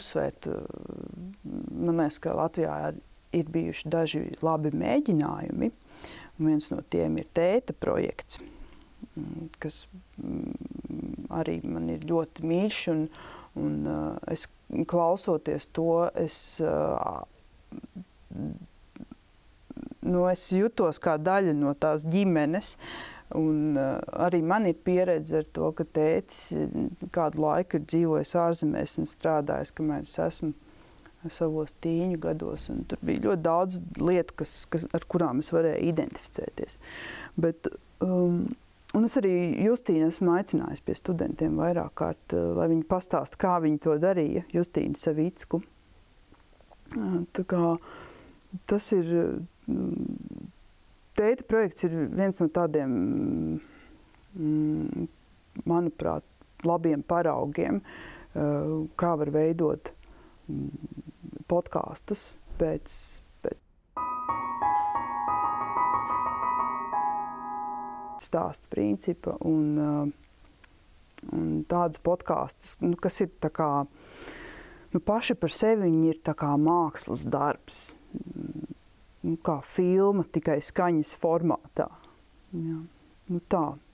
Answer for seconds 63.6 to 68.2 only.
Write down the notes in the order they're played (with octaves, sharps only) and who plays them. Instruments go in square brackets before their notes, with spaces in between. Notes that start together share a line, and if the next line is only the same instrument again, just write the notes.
[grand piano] B5 D#6
A#5 C#6
G#5 B5
A#5 C#6
B5 D#6
A#5 C#6
A#5 C#6
B5 D#6
A#5 C#6
B5 D#6
A#5 C#6
B5 D#6
A#5 C#6
G#5 B5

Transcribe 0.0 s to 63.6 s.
uzsvērt, man liekas, ka Latvijā ir bijuši daži labi mēģinājumi. Viens no tiem ir tēta projekts, kas arī man ir ļoti mīļš. Un, un, uh, es klausoties to, es, uh, nu, es jutos kā daļa no tās ģimenes. Un, uh, arī man ir pieredze ar to, ka tētis kādu laiku ir dzīvojis ārzemēs un strādājis, kamēr es esmu savos tīņu gados. Tur bija ļoti daudz lietu, kas, kas, ar kurām es varēju identificēties. Bet, um, Un es arī Justīnu esmu aicinājis pie studentiem vairāk kārt, eh, lai viņi pastāsta, kā viņi to darīja, Justīnu Savicku. Eh, tā kā tas ir, mm, tēta projekts ir viens no tādiem, mm, manuprāt, labiem paraugiem, eh, kā var veidot mm, podkāstus pēc, pēc